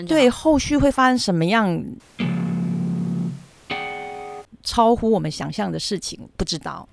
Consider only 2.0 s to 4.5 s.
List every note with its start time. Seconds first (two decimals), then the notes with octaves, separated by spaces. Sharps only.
2.20 C#3 F3 F#3 G#3 A#3
3.71 G#4 D5 F#5 G5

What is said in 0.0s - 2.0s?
对后续会发生什么样